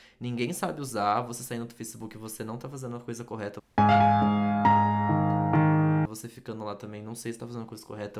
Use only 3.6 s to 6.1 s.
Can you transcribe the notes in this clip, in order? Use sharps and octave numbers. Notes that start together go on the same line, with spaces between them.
G#2 G#5
F5
G#5
G#2
G#2 A#5
D#3
D#3